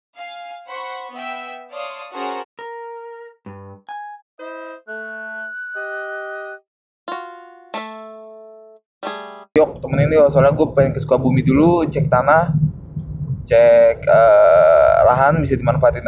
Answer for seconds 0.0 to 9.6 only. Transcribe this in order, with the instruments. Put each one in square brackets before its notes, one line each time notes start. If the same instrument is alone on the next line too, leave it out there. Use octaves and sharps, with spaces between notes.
[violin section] F5 G#5
C5 F#5 B5 C#6
B3 E5 G5
C#5 D5 F5 A5 C6 D#6
C#4 F#4 G#4 A#4 C5 A5
[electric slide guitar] A#4
G2
G#5
[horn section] E4 C5 D#5
[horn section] A3 [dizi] F#6
[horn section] G4 D#5
[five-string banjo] F4 F#4
A3 A4 E5
G3 A3 G#4